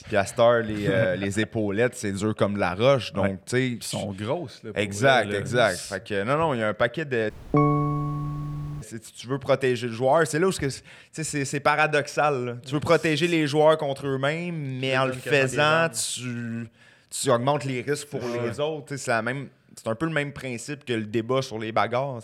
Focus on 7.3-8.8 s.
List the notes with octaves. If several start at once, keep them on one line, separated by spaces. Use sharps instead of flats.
D3 C#6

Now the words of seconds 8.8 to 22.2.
Si tu veux protéger le joueur, c'est là où c'est paradoxal. là. Tu veux protéger les joueurs contre eux-mêmes, mais en le faisant, tu, tu augmentes les risques pour les autres. C'est la même. C'est un peu le même principe que le débat sur les bagarres.